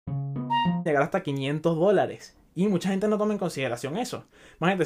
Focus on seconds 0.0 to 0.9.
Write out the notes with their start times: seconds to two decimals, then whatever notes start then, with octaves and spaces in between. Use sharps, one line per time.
0.07 C#3
0.36 B3
0.50 A#5
0.65 F3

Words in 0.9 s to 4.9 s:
llegar hasta 500 dólares. Y mucha gente no toma en consideración eso. Imagínate,